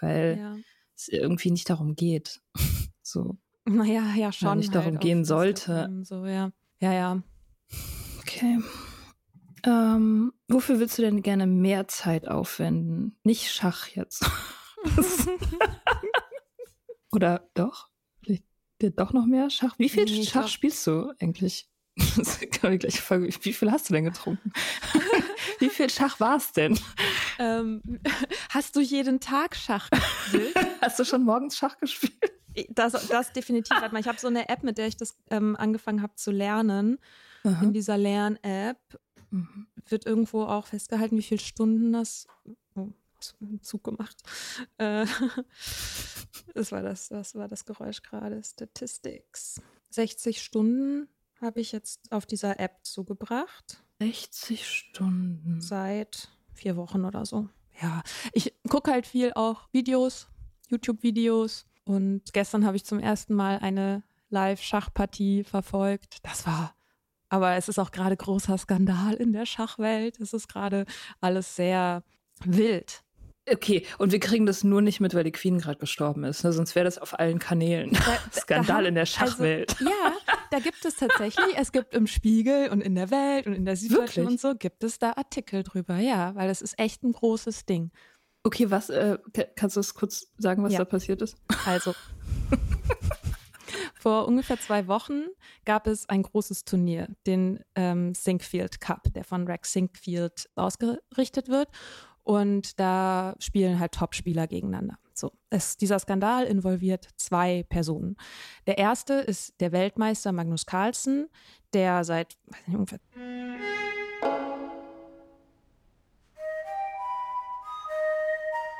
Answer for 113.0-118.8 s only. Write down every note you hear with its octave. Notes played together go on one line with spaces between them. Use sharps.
B3
G#4
E3 C#4
D#5
G5
B5
D#6
D#5
A#5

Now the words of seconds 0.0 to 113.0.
weil Ja. es irgendwie nicht darum geht. so, Naja, ja, schon. nicht darum halt gehen auf sollte. So, ja. Ja, ja. okay. Ähm, wofür willst du denn gerne mehr Zeit aufwenden? Nicht Schach jetzt. Oder doch? Vielleicht doch noch mehr Schach? Wie viel Nee, Schach glaub- spielst du eigentlich? Das kann die gleiche Frage. Wie viel hast du denn getrunken? Wie viel Schach war es denn? Ähm, hast du jeden Tag Schach gespielt? Hast du schon morgens Schach gespielt? Das, das definitiv. Warte mal, ich habe so eine App, mit der ich das ähm, angefangen habe zu lernen. In dieser Lern-App Mhm. wird irgendwo auch festgehalten, wie viele Stunden das. Oh, Zug gemacht. Äh, das war das, das war das Geräusch gerade. Statistics. 60 Stunden habe ich jetzt auf dieser App zugebracht. 60 Stunden. seit vier Wochen oder so. Ja, ich gucke halt viel auch Videos, YouTube-Videos. Und gestern habe ich zum ersten Mal eine Live-Schachpartie verfolgt. Das war, aber es ist auch gerade großer Skandal in der Schachwelt. Es ist gerade alles sehr wild. Okay, und wir kriegen das nur nicht mit, weil die Queen gerade gestorben ist. Ne? Sonst wäre das auf allen Kanälen. Skandal in der Schachwelt. Also, ja, da gibt es tatsächlich, es gibt im Spiegel und in der Welt und in der Süddeutschen und so, gibt es da Artikel drüber, ja, weil es ist echt ein großes Ding. Okay, was, äh, ka- kannst du es kurz sagen, was Ja. da passiert ist? Also, vor ungefähr zwei Wochen gab es ein großes Turnier, den ähm, Sinkfield Cup, der von Rex Sinkfield ausgerichtet wird. Und da spielen halt Top-Spieler gegeneinander. So, es, dieser Skandal involviert zwei Personen. Der erste ist der Weltmeister Magnus Carlsen, der seit nicht, ungefähr